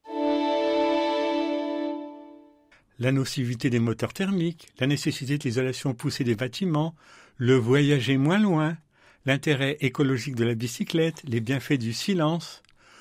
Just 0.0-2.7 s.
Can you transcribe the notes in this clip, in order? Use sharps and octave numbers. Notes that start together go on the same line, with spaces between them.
D4 E4 A4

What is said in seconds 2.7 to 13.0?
la nocivité des moteurs thermiques, la nécessité de l'isolation poussée des bâtiments, le voyager moins loin, l'intérêt écologique de la bicyclette, les bienfaits du silence.